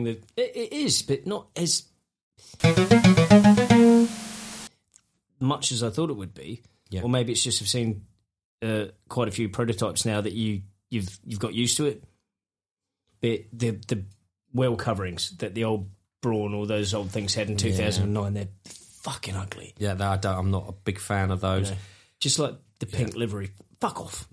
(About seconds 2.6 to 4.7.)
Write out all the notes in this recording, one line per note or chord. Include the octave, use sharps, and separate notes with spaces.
E3
F#3
A#3
F#3
E3
G#3
G#3
B3
A#3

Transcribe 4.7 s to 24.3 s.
much as I thought it would be. Yeah. Or maybe it's just I've seen uh, quite a few prototypes now that you you've you've got used to it. But the the wheel coverings that the old Brawn or those old things had in two thousand and nine, they're fucking ugly. yeah, I don't, I'm not a big fan of those. Just like the pink livery. Fuck off.